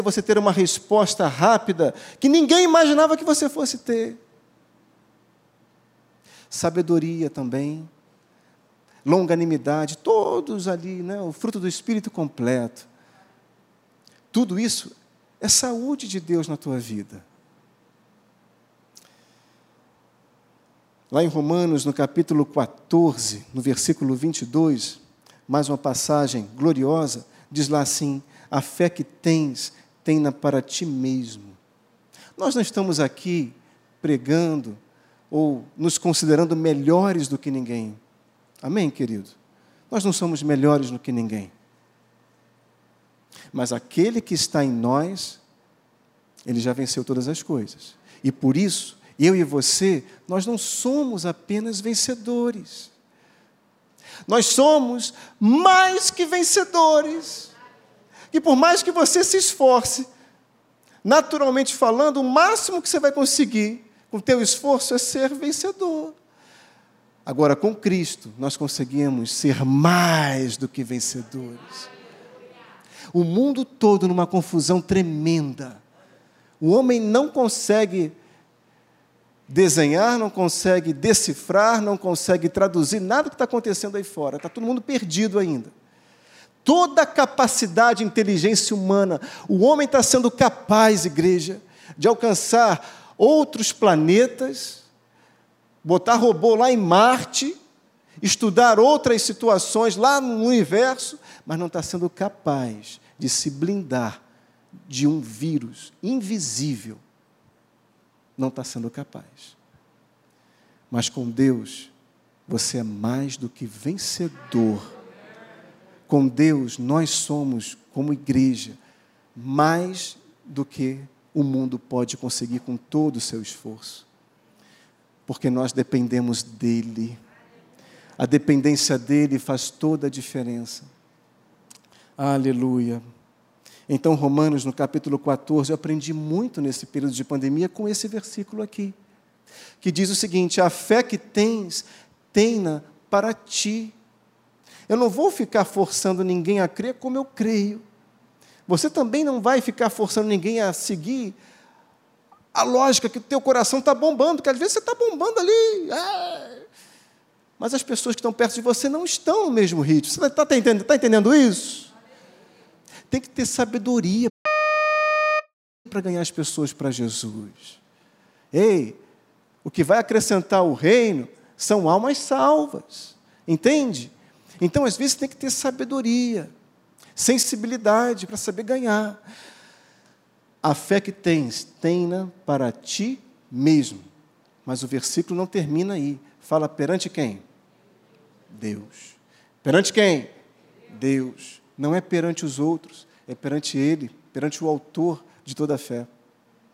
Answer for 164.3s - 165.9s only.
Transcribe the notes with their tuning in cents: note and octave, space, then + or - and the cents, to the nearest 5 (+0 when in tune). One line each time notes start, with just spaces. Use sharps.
D#5 -25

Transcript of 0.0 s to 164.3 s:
você ter uma resposta rápida que ninguém imaginava que você fosse ter sabedoria também, longanimidade, todos ali, né, o fruto do Espírito completo. Tudo isso é saúde de Deus na tua vida. Lá em Romanos, no capítulo 14, no versículo 22, mais uma passagem gloriosa, diz lá assim: A fé que tens, tenha para ti mesmo. Nós não estamos aqui pregando ou nos considerando melhores do que ninguém. Amém, querido? Nós não somos melhores do que ninguém. Mas aquele que está em nós Ele já venceu todas as coisas. E por isso, eu e você, nós não somos apenas vencedores. Nós somos mais que vencedores. E por mais que você se esforce, naturalmente falando, o máximo que você vai conseguir com o teu esforço é ser vencedor. Agora, com Cristo, nós conseguimos ser mais do que vencedores. O mundo todo numa confusão tremenda. O homem não consegue desenhar, não consegue decifrar, não consegue traduzir nada que está acontecendo aí fora. Está todo mundo perdido ainda. Toda a capacidade de inteligência humana, o homem está sendo capaz, igreja, de alcançar outros planetas, botar robô lá em Marte, estudar outras situações lá no universo, mas não está sendo capaz de se blindar de um vírus invisível. Não está sendo capaz. Mas com Deus, você é mais do que vencedor. Com Deus, nós somos, como igreja, mais do que o mundo pode conseguir com todo o seu esforço. Porque nós dependemos dEle. A dependência dEle faz toda a diferença. Aleluia. Então, Romanos, no capítulo 14, eu aprendi muito nesse período de pandemia com esse versículo aqui, que diz o seguinte: A fé que tens, tenha para ti. Eu não vou ficar forçando ninguém a crer como eu creio. Você também não vai ficar forçando ninguém a seguir a lógica que o teu coração está bombando, porque às vezes você está bombando ali. É. Mas as pessoas que estão perto de você não estão no mesmo ritmo. Você está entendendo, tá entendendo isso? Tem que ter sabedoria